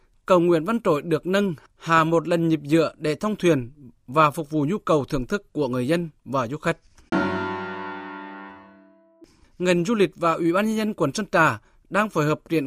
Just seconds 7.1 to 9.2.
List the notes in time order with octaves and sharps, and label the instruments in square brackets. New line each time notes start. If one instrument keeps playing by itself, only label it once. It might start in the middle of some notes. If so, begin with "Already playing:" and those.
[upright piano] G2 F#3 [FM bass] E4